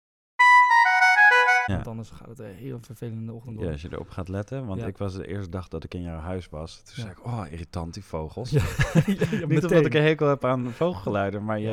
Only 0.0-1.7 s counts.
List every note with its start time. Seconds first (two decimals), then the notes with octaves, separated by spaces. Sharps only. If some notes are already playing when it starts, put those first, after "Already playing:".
0.39 B5
0.70 A#5
0.85 F#5
1.01 F#5
1.16 G#5
1.31 B4
1.47 F#5